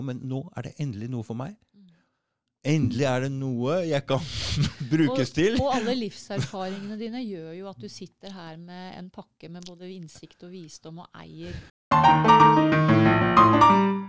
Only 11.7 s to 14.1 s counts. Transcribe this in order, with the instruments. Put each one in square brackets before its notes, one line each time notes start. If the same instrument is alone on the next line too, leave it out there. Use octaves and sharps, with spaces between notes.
[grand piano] D#2 A5 C6
G5 A#5
D#3
A3 A#5 D6
D#3 A#5 D6
D#4
D#3
A2
A#1
A#1
A2 C6 D#6
D4
A#5 D6
G3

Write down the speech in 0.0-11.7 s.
Men nå er det endelig noe for meg. Endelig er det noe jeg kan brukes til. Og, og alle livserfaringene dine gjør jo at du sitter her med en pakke med både innsikt og visdom og eier.